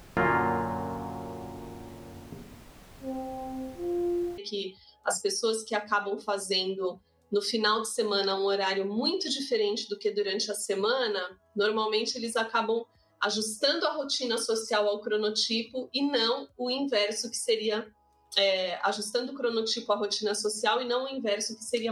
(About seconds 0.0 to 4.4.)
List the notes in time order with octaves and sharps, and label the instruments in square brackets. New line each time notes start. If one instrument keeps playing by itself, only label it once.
[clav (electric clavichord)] F#2 A#2 D3 F#3 A#3 F4
[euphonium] C4
F4